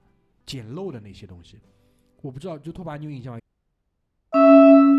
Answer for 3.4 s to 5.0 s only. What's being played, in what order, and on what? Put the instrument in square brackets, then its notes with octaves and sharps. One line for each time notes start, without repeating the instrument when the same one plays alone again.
[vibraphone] C#4 [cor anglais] E5